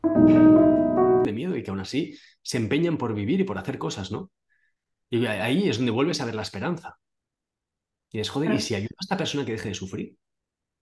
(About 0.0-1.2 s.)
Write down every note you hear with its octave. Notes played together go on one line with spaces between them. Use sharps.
E4
B1 A2 E3 G#3 D#4
D#4
E4
F#4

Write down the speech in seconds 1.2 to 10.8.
de miedo y que aún así se empeñan por vivir y por hacer cosas, ¿no? Y ahí es donde vuelves a ver la esperanza. Y es, joder, ¿y si ayuda a esta persona que deje de sufrir?